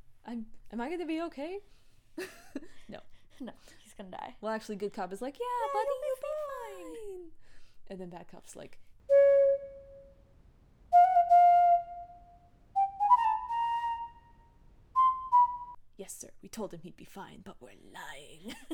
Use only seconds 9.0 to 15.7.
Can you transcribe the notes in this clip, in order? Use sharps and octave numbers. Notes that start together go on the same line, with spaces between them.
C#5
F5
F#5
F5
F5
G5
G#5
B5
A#5
A5
A#5
C6
B5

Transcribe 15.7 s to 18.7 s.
yes, sir, we told him he'd be fine, but we're lying.